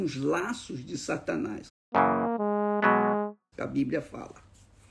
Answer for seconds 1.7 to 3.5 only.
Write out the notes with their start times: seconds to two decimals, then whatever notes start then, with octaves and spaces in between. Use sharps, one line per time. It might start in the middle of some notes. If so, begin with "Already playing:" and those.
1.94 F#2 C#3 E3 A#3
2.39 G#3
2.82 B2 F#3 G#3 B3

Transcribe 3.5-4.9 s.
que a Bíblia fala.